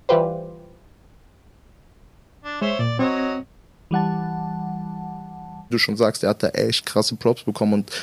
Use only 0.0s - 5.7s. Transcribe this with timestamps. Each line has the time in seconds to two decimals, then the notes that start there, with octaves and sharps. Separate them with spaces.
0.09 E3 G3 F4 G4 B4 C5
2.44 D4
2.62 G#3 C5 C#5 E5
2.79 A#2 D5
2.99 F#3 C4 C#5 D#5
3.91 E3 G3 F#5 A5